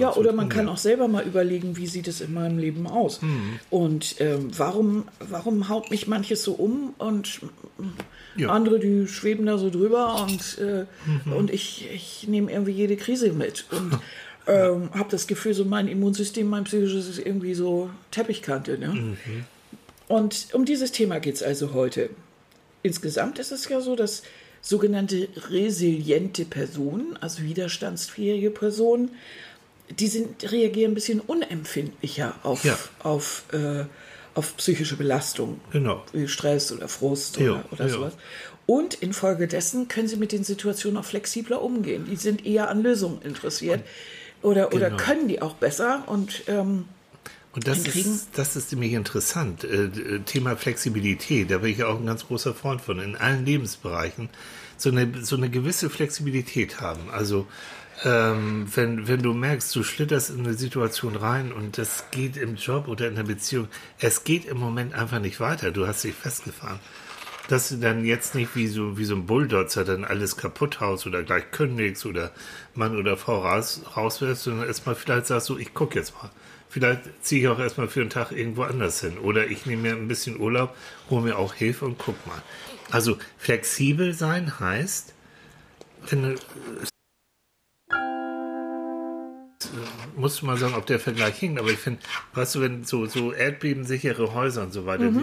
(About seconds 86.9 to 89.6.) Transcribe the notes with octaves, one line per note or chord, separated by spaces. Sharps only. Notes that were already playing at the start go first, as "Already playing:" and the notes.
C4 E4 G5 F6 G#6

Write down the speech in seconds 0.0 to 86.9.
Ja, oder man kann auch selber mal überlegen, wie sieht es in meinem Leben aus. Mhm. Und ähm, warum, warum haut mich manches so um und Ja. Mhm. andere, die schweben da so drüber und, äh, und ich, ich nehme irgendwie jede Krise mit. Und ähm, habe das Gefühl, so mein Immunsystem, mein psychisches ist irgendwie so Teppichkante. Ne? Mhm. Und um dieses Thema geht es also heute. Insgesamt ist es ja so, dass sogenannte resiliente Personen, also widerstandsfähige Personen, die sind, reagieren ein bisschen unempfindlicher auf, Ja. auf, äh, auf psychische Belastung. Genau. Wie Stress oder Frust Ja, oder, oder ja. sowas. Und infolgedessen können sie mit den Situationen auch flexibler umgehen. Die sind eher an Lösungen interessiert. Oder, oder Genau. können die auch besser. Und ähm, Und das hinkriegen. ist, das ist nämlich interessant. Äh, äh, Thema Flexibilität, da bin ich auch ein ganz großer Freund von, in allen Lebensbereichen so eine, so eine gewisse Flexibilität haben. Also ähm, wenn, wenn du merkst, du schlitterst in eine Situation rein und das geht im Job oder in der Beziehung, es geht im Moment einfach nicht weiter, du hast dich festgefahren. Dass du dann jetzt nicht wie so, wie so ein Bulldozzer dann alles kaputt haust oder gleich kündigst oder Mann oder Frau raus, rauswirfst, sondern erstmal vielleicht sagst du, ich guck jetzt mal. Vielleicht ziehe ich auch erstmal für einen Tag irgendwo anders hin. Oder ich nehme mir ein bisschen Urlaub, hole mir auch Hilfe und guck mal. Also flexibel sein heißt, finde,